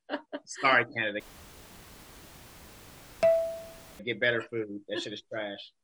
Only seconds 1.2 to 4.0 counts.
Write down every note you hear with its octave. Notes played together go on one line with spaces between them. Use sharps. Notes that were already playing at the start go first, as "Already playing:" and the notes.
E5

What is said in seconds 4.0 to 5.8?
Get better food. That shit is trash.